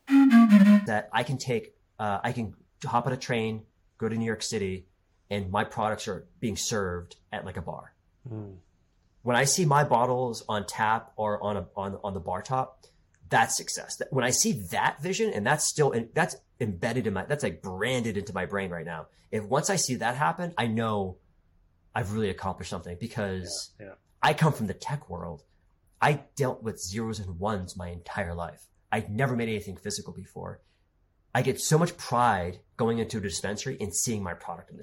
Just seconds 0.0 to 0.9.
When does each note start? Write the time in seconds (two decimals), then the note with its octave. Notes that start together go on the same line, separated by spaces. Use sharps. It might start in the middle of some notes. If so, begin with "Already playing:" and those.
0.09 C#4
0.30 A#3
0.49 G#3
0.59 G3
0.64 G#3